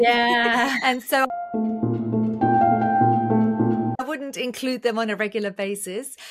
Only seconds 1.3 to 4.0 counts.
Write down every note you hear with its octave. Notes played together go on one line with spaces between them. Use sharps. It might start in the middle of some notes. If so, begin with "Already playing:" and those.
Already playing: F5
A3
A#2
A3
A#2 G5
F5
A3
G5
A#2
A3
A#2